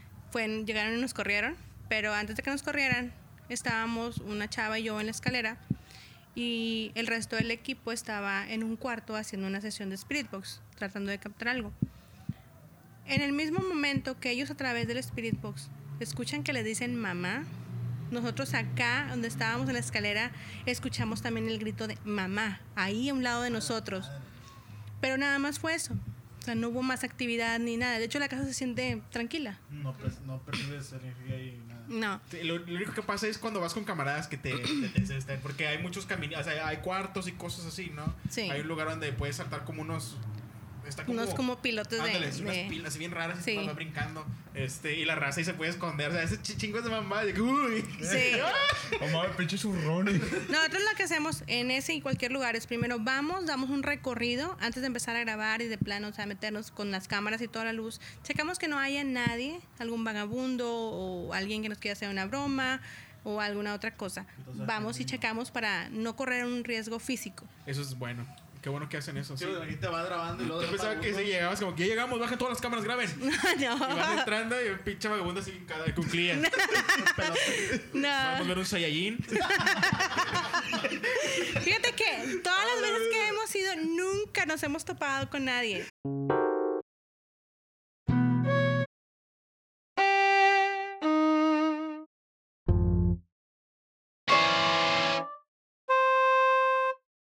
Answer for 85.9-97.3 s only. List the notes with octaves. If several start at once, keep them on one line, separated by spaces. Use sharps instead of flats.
C#3
D#4 F#4 G4 A4 A#4 C5
B2 E3 A3 B3
C#5
G4
D#4
G#1 F2 F3
E3 C#4 C5 D5 C#6
C5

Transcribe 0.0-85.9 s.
fue, llegaron y nos corrieron, pero antes de que nos corrieran estábamos una chava y yo en la escalera y el resto del equipo estaba en un cuarto haciendo una sesión de Spirit Box, tratando de captar algo. En el mismo momento que ellos a través del Spirit Box escuchan que le dicen mamá, nosotros acá, donde estábamos en la escalera, escuchamos también el grito de mamá, ahí a un lado de nosotros. Pero nada más fue eso. O sea, no hubo más actividad ni nada. De hecho, la casa se siente tranquila. No, pues, no percibes energía y nada. No. Lo, lo único que pasa es cuando vas con camaradas que te, te- te desesperan, porque hay muchos caminos, o sea, hay cuartos y cosas así, ¿no? Sí. Hay un lugar donde puedes saltar como unos está como, Unos como pilotos de- ándale, unas de- pilas así bien raras y Sí. va brincando este y la raza y se puede esconder o sea ese chi- chingos de mamá de uy Sí. Oh, mames, pinche zurrones. Nosotros lo que hacemos en ese y cualquier lugar es primero vamos, damos un recorrido antes de empezar a grabar y de plano, o sea, meternos con las cámaras y toda la luz. Checamos que no haya nadie, algún vagabundo o alguien que nos quiera hacer una broma. o alguna otra cosa, Entonces, vamos y checamos para no correr un riesgo físico. Eso es bueno. Qué bueno que hacen eso. Sí, Sí. aquí te va grabando y luego Yo pensaba que si llegabas como que ya llegamos, bajen todas las cámaras, graben. Y vas no, entrando y el pinche vagabundo así en cada con cliente. Podemos no. ver un Saiyajin. Fíjate que todas las veces que hemos ido, nunca nos hemos topado con nadie.